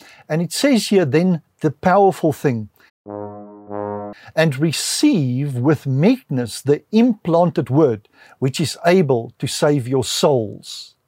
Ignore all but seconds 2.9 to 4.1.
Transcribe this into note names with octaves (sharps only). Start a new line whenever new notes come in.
G#2
G#2